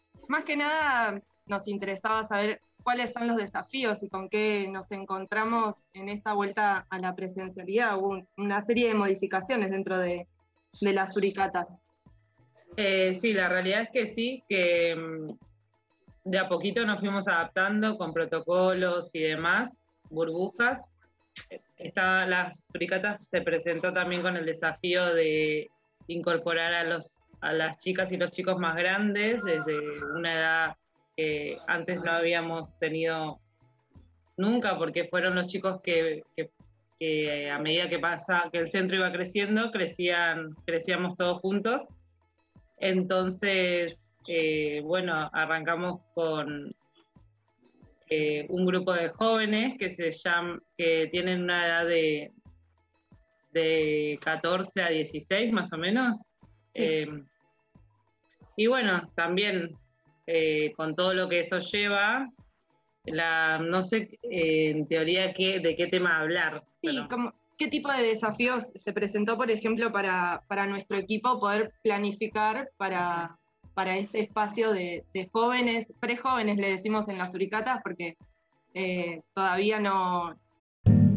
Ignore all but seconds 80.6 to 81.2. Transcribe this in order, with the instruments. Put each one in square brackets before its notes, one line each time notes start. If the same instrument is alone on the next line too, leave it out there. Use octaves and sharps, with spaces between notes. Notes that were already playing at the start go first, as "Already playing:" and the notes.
[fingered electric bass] G#2 D#3 G3 A#3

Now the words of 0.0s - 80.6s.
Más que nada nos interesaba saber cuáles son los desafíos y con qué nos encontramos en esta vuelta a la presencialidad. Hubo una serie de modificaciones dentro de, de las Uricatas. Eh, sí, la realidad es que sí, que mm, de a poquito nos fuimos adaptando con protocolos y demás, burbujas. Esta, las Uricatas se presentó también con el desafío de incorporar a, los, a las chicas y los chicos más grandes desde una edad que antes no habíamos tenido nunca, porque fueron los chicos que, que, a medida que pasa, que el centro iba creciendo, crecían, crecíamos todos juntos. Entonces, eh, bueno, arrancamos con eh, un grupo de jóvenes que se llaman, que tienen una edad de, de 14 a 16 más o menos. Eh, y bueno, también eh, con todo lo que eso lleva, la, no sé en teoría qué, de qué tema hablar. Sí, como, ¿qué tipo de desafíos se presentó, por ejemplo, para, para nuestro equipo poder planificar para, para este espacio de, de jóvenes, prejóvenes le decimos en las Uricatas, porque eh, todavía no,